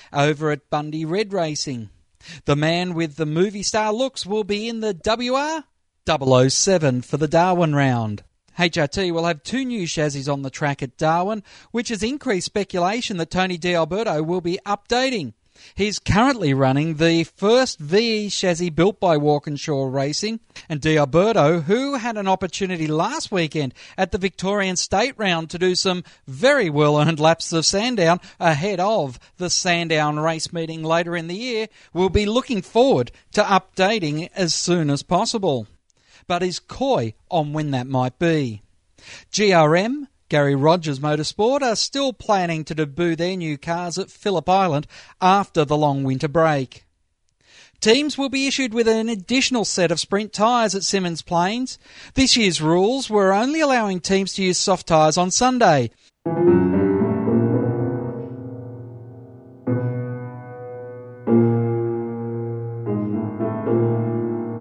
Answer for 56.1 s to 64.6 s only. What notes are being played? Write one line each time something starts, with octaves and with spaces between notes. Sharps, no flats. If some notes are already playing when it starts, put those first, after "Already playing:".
E3
F3
F#2 F#3
G2 G3
A2 A3
A#2 A#3
B2 B3
C3 C4
B2 B3
A#2 A#3
G#2 G#3
A2 A3
A2 A3
A#2 A#3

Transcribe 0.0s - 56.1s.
over at Bundy Red Racing. The man with the movie star looks will be in the WR 007 for the Darwin round. HRT will have two new chassis on the track at Darwin, which has increased speculation that Tony D'Alberto will be updating. He's currently running the first VE chassis built by Walkinshaw Racing, and D'Alberto, who had an opportunity last weekend at the Victorian State Round to do some very well earned laps of Sandown ahead of the Sandown race meeting later in the year, will be looking forward to updating as soon as possible but is coy on when that might be. GRM, Gary Rogers Motorsport, are still planning to debut their new cars at Phillip Island after the long winter break. Teams will be issued with an additional set of sprint tyres at Symmons Plains. This year's rules were only allowing teams to use soft tyres on Sunday,